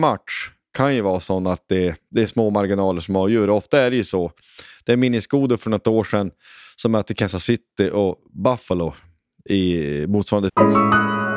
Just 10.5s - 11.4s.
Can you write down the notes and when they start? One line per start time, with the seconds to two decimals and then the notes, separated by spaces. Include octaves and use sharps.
10.57 A2 G#3 C#4 B5 D#6
10.75 C#6 E6
10.92 D#6 F#6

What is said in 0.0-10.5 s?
match kan ju vara sån att det, det är små marginaler som avgör. Ofta är det ju så. Det är minnesgodo för något år sedan som mötte Kansas City och Buffalo i motsvarande